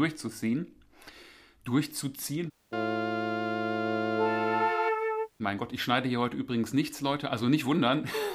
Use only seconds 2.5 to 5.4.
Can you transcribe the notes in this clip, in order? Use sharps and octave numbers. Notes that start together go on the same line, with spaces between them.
A2 F4
A4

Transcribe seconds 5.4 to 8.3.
Mein Gott, ich schneide hier heute übrigens nichts, Leute. Also nicht wundern,